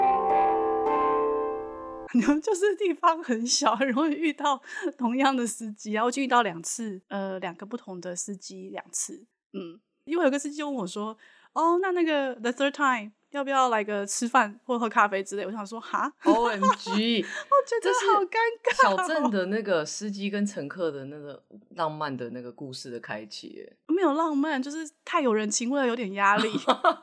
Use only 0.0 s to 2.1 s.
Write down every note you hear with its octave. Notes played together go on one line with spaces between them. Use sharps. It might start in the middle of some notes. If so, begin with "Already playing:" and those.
Already playing: G3 C4 F#4 A4
E4 A4 D5
D4 A4 C5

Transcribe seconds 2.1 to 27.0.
你们就是地方很小，很容易遇到同样的司机啊。我就遇到两次，呃，两个不同的司机两次。嗯，因为有个司机就问我说：“哦，那那个 The Third Time。”要不要来个吃饭或喝咖啡之类？我想说，哈，O M G， 我觉得好尴尬。小镇的那个司机跟乘客的那个浪漫的那个故事的开启，没有浪漫，就是太有人情味了，有点压力。